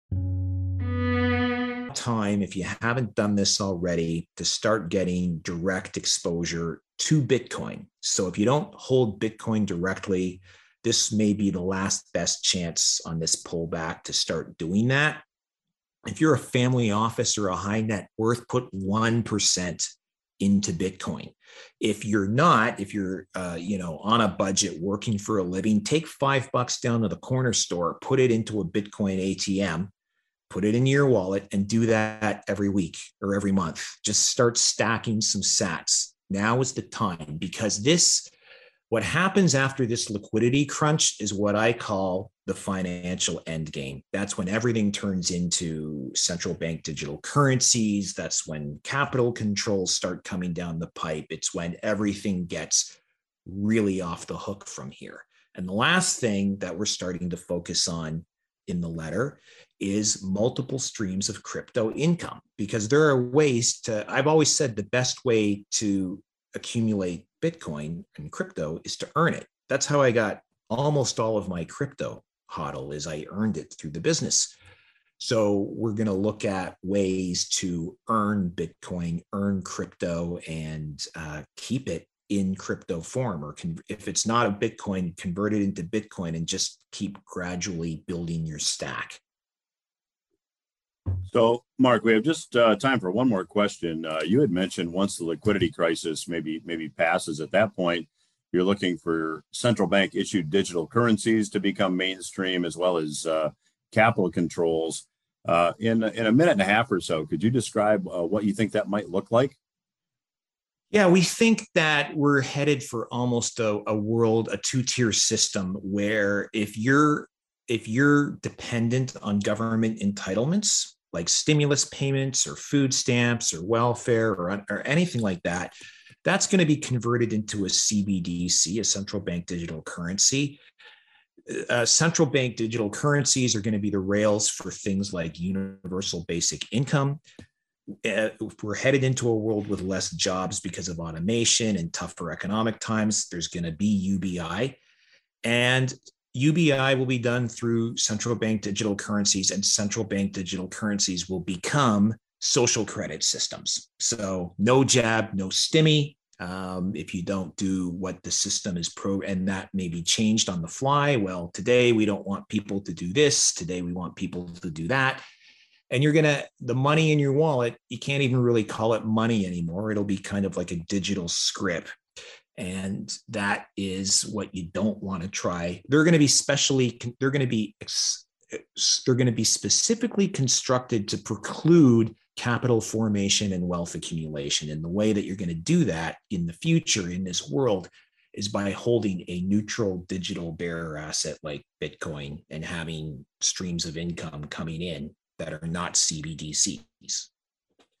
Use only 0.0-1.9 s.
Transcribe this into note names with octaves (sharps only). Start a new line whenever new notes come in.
F#2 C#4
B3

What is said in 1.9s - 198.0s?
time, if you haven't done this already, to start getting direct exposure to Bitcoin. So if you don't hold Bitcoin directly, this may be the last best chance on this pullback to start doing that if you're a family office or a high net worth, put 1% into Bitcoin. If you're not, if you're, uh, you know, on a budget working for a living, take five bucks down to the corner store, put it into a Bitcoin ATM, put it in your wallet and do that every week or every month. Just start stacking some sats. Now is the time because this what happens after this liquidity crunch is what I call the financial end game. That's when everything turns into central bank digital currencies. That's when capital controls start coming down the pipe. It's when everything gets really off the hook from here. And the last thing that we're starting to focus on in the letter is multiple streams of crypto income because there are ways to, I've always said the best way to accumulate Bitcoin and crypto is to earn it. That's how I got almost all of my crypto hodl is I earned it through the business. So we're going to look at ways to earn Bitcoin, earn crypto, and uh, keep it in crypto form. Or con- if it's not a Bitcoin, convert it into Bitcoin and just keep gradually building your stack. So, Mark, we have just uh, time for one more question. Uh, you had mentioned once the liquidity crisis maybe maybe passes, at that point, You're looking for central bank issued digital currencies to become mainstream, as well as uh, capital controls. Uh, in in a minute and a half or so, could you describe uh, what you think that might look like? Yeah, we think that we're headed for almost a, a world, a two-tier system where if you're if you're dependent on government entitlements like stimulus payments or food stamps or welfare or, or anything like that, that's going to be converted into a CBDC, a central bank digital currency. Uh, central bank digital currencies are going to be the rails for things like universal basic income. Uh, we're headed into a world with less jobs because of automation and tougher economic times. There's going to be UBI. And UBI will be done through central bank digital currencies, and central bank digital currencies will become social credit systems. So no jab, no stimmy. Um, if you don't do what the system is pro, and that may be changed on the fly. Well, today we don't want people to do this. Today we want people to do that. And you're gonna the money in your wallet. You can't even really call it money anymore. It'll be kind of like a digital script and that is what you don't want to try they're going to be specially they're going to be they're going to be specifically constructed to preclude capital formation and wealth accumulation. And the way that you're going to do that in the future in this world is by holding a neutral digital bearer asset like Bitcoin and having streams of income coming in that are not CBDCs.